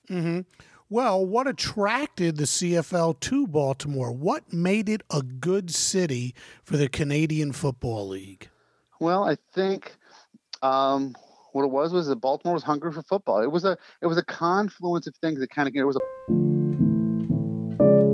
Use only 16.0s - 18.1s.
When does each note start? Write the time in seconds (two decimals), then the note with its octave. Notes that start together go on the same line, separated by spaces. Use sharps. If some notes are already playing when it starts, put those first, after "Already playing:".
Already playing: C5
16.28 D3 F3 A3
16.79 A2 E3 A3
17.30 A2 E3 A3
17.80 C#3 F3 G#3 D5